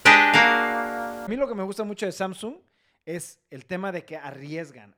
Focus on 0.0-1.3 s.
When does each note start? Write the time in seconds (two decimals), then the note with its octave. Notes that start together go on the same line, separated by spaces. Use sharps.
0.05 G#3 D4 G4 G#4 B4 D#5
0.33 A#3 F#4 F5